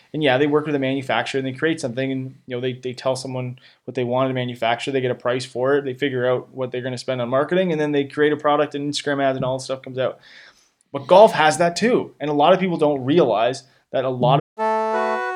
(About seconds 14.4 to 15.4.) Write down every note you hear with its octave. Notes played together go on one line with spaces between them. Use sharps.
A3 A4
F#4 B4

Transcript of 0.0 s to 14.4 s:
And yeah, they work with a manufacturer and they create something, and you know, they they tell someone what they want to manufacture. They get a price for it. They figure out what they're going to spend on marketing, and then they create a product and Instagram ads and all this stuff comes out. But golf has that too, and a lot of people don't realize that a lot